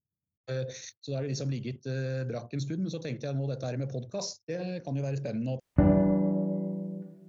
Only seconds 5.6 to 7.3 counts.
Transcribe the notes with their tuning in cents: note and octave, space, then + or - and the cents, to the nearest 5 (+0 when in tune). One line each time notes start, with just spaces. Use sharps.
E3 +0 G3 -45 D4 -20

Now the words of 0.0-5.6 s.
så da har det liksom ligget uh, brakk en stund. Men så tenkte jeg nå dette her med podkast, det kan jo være spennende å